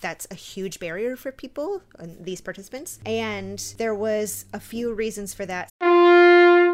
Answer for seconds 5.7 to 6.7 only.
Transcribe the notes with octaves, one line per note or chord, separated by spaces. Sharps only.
F4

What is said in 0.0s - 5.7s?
That's a huge barrier for people, and these participants. And there was a few reasons for that.